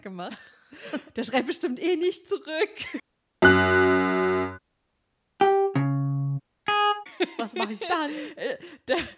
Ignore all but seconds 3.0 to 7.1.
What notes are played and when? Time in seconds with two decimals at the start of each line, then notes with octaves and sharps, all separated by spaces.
3.42 F#2 F#6
5.41 G4
5.75 C#3
6.68 G#4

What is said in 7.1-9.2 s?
Was mache ich dann? Der,